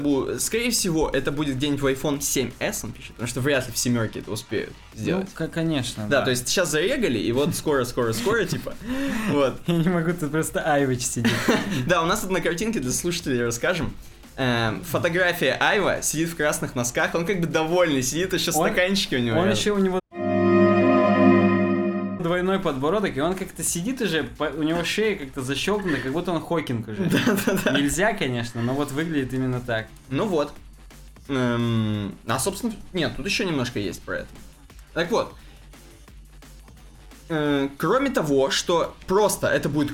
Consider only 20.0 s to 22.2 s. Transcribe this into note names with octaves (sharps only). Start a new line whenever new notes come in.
G#2 G3 C4 F4 D#5